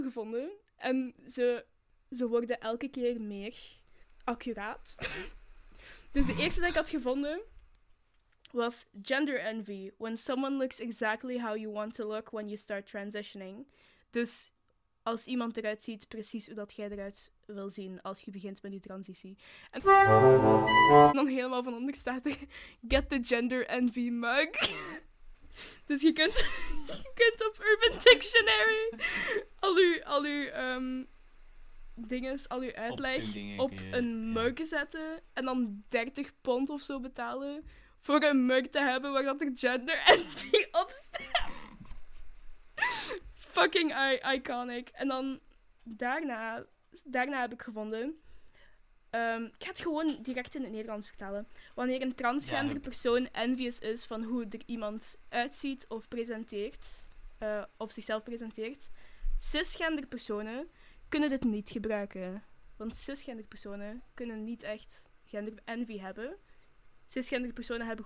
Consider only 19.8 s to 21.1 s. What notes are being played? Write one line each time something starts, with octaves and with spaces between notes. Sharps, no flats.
G4
A2
C3
A2
B5
D3